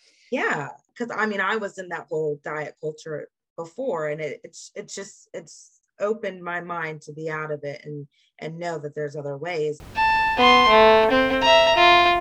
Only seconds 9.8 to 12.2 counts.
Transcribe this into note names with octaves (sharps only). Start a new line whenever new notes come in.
A5
B3 C6
A3
C4
E5 A#5
F4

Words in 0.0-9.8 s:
Yeah. Cause I mean, I was in that whole diet culture before and it, it's, it's just, it's opened my mind to be out of it and, and know that there's other ways.